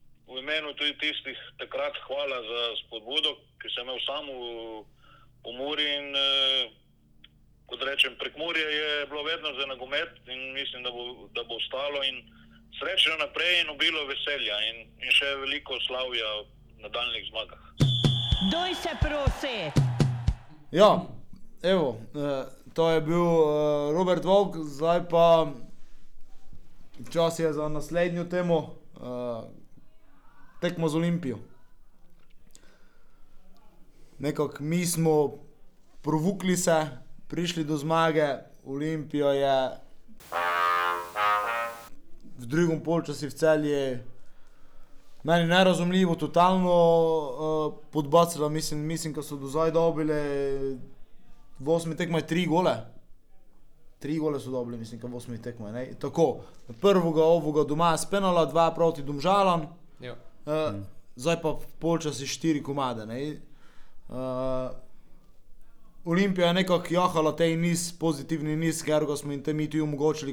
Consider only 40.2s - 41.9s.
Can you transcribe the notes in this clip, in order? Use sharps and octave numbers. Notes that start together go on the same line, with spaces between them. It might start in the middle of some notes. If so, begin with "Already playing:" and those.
F2
G#2
A#2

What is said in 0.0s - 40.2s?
v imenu tudi tistih takrat hvala za spodbudo, ki sem imel sam v, Muri. In, uh, kot rečem, prek Murje je bilo vedno za nogomet in mislim, da bo, da bo ostalo. In srečno naprej in obilo veselja in, in še veliko slavja v nadaljnih zmagah. Doj se prosi! Ja, evo, eh, to je bil eh, Robert Volk, zdaj pa čas je za naslednjo temo, eh, tekmo z Olimpijo. Nekako mi smo provukli se, prišli do zmage, Olimpijo je